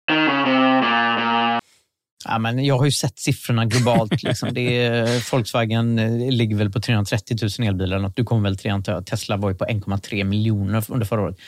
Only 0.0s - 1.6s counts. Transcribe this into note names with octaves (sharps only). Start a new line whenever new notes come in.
D#3
C#3
C3
A#2
A#2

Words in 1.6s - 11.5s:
Ja, men jag har ju sett siffrorna globalt. Liksom. Det är, Volkswagen eh, ligger väl på 330 000 elbilar. Du kommer väl till Tesla var ju på 1,3 miljoner under förra året.